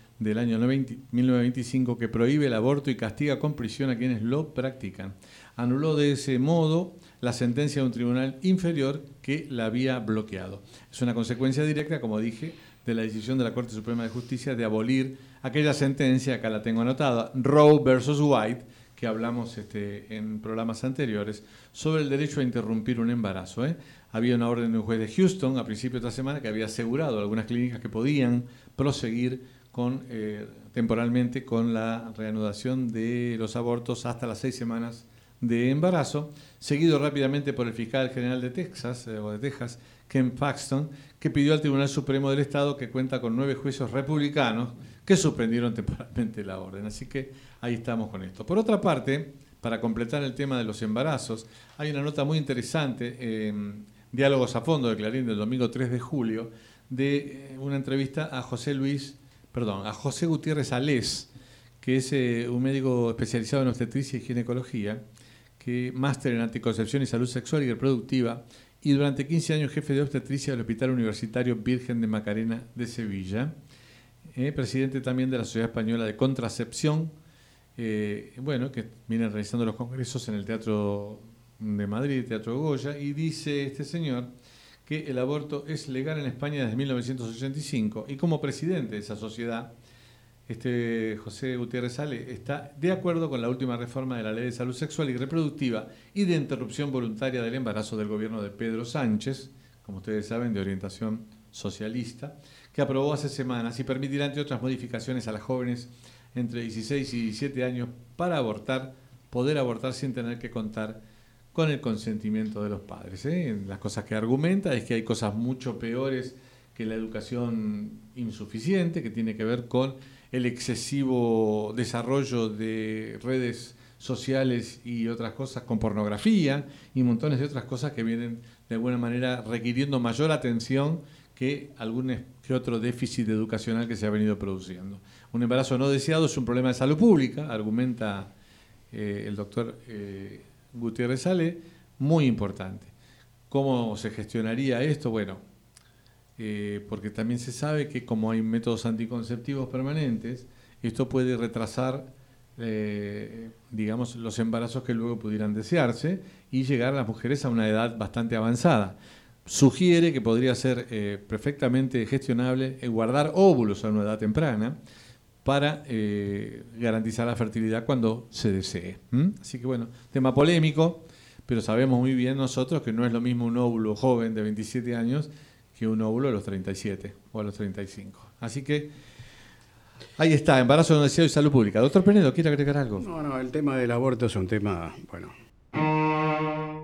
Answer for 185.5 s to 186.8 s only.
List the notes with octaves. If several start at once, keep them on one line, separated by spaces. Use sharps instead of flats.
D#3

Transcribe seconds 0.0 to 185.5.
del año 1925 que prohíbe el aborto y castiga con prisión a quienes lo practican. Anuló de ese modo la sentencia de un tribunal inferior que la había bloqueado. Es una consecuencia directa, como dije, de la decisión de la Corte Suprema de Justicia de abolir aquella sentencia, acá la tengo anotada, Roe versus White, que hablamos este, en programas anteriores, sobre el derecho a interrumpir un embarazo. ¿eh? Había una orden de un juez de Houston a principios de esta semana que había asegurado a algunas clínicas que podían proseguir con, eh, temporalmente con la reanudación de los abortos hasta las seis semanas de embarazo, seguido rápidamente por el fiscal general de Texas, eh, o de Texas, Ken Paxton, que pidió al Tribunal Supremo del Estado, que cuenta con nueve juicios republicanos, que suspendieron temporalmente la orden. Así que ahí estamos con esto. Por otra parte, para completar el tema de los embarazos, hay una nota muy interesante, en Diálogos a Fondo de Clarín del domingo 3 de julio, de eh, una entrevista a José Luis perdón, a José Gutiérrez Alés, que es eh, un médico especializado en obstetricia y ginecología, que máster en anticoncepción y salud sexual y reproductiva, y durante 15 años jefe de obstetricia del Hospital Universitario Virgen de Macarena de Sevilla, eh, presidente también de la Sociedad Española de Contracepción, eh, bueno, que viene realizando los congresos en el Teatro de Madrid, Teatro Goya, y dice este señor que el aborto es legal en España desde 1985 y como presidente de esa sociedad, este José Gutiérrez Sale está de acuerdo con la última reforma de la Ley de Salud Sexual y Reproductiva y de interrupción voluntaria del embarazo del gobierno de Pedro Sánchez, como ustedes saben, de orientación socialista, que aprobó hace semanas y permitirá, entre otras modificaciones, a las jóvenes entre 16 y 17 años para abortar, poder abortar sin tener que contar con el consentimiento de los padres. ¿eh? Las cosas que argumenta es que hay cosas mucho peores que la educación insuficiente, que tiene que ver con el excesivo desarrollo de redes sociales y otras cosas con pornografía y montones de otras cosas que vienen de alguna manera requiriendo mayor atención que algún que otro déficit educacional que se ha venido produciendo. Un embarazo no deseado es un problema de salud pública, argumenta eh, el doctor eh, Gutiérrez Sale, muy importante. ¿Cómo se gestionaría esto? Bueno, eh, porque también se sabe que como hay métodos anticonceptivos permanentes, esto puede retrasar, eh, digamos, los embarazos que luego pudieran desearse y llegar a las mujeres a una edad bastante avanzada. Sugiere que podría ser eh, perfectamente gestionable guardar óvulos a una edad temprana para garantizar la fertilidad cuando se desee. Así que bueno, tema polémico, pero sabemos muy bien nosotros que no es lo mismo un óvulo joven de 27 años que un óvulo a los 37 o a los 35. Así que ahí está, embarazo no deseado y salud pública. Doctor Penedo, ¿quiere agregar algo? No, no, el tema del aborto es un tema, bueno,